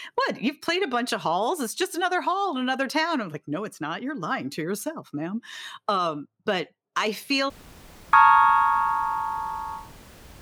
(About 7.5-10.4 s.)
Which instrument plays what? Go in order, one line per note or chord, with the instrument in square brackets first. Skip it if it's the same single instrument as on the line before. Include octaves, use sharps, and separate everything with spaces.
[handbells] A5 A#5 C#6 D#6 F6 G#6